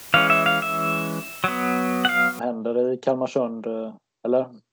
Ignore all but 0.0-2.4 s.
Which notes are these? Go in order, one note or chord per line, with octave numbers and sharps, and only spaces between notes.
E3 G#3 C#4 F5
E5
F5
E5
F#3 B3
F#5
F5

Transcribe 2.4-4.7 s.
händer i Kalmarsund, eller?